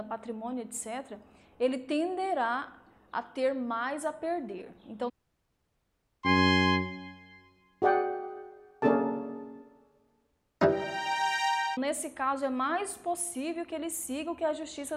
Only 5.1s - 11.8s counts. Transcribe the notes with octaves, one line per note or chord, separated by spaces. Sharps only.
F#2 G#5 C6
F#4 G#4 D5 F#5 G5
A#3 C#4 D4 G#4 A4 A5
E3 G3 D#4 G5 A#5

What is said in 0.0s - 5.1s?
patrimônio, etc., ele tenderá a ter mais a perder. Então,